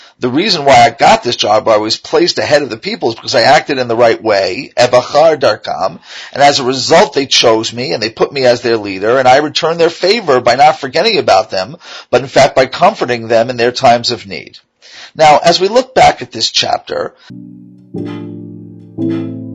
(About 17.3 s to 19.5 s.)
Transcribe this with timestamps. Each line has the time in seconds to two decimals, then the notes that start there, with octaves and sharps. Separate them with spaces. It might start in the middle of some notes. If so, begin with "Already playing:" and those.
Already playing: B2 F#3 D4
17.93 A2 F3 A3 D4 G4
18.98 A2 E3 A3 C4 E4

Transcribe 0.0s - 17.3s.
The reason why I got this job, I was placed ahead of the people is because I acted in the right way, ebachar darkam, and as a result they chose me and they put me as their leader and I returned their favor by not forgetting about them, but in fact by comforting them them in their times of need. Now, as we look back at this chapter,